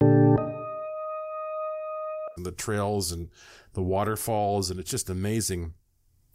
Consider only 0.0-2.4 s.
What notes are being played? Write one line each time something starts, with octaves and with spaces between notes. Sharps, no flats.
A#2 D3 D4 G4 A4
D#5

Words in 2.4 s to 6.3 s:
and the trails and the waterfalls. And it's just amazing.